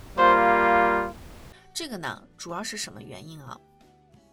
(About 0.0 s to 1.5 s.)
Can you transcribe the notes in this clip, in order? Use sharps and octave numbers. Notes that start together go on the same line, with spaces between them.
G3 A#3 F4 C5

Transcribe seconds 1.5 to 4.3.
这个呢，主要是什么原因啊？